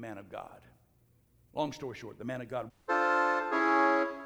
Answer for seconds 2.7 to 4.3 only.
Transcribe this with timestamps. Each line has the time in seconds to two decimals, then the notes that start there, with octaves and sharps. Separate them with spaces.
2.88 D4 F4 A4 C5
3.51 C#4 E4 G#4 C#5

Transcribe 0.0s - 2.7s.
man of God. Long story short, the man of God